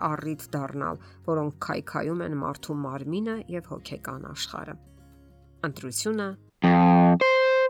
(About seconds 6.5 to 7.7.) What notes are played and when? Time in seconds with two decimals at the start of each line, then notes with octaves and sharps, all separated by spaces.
6.64 F2
7.21 C5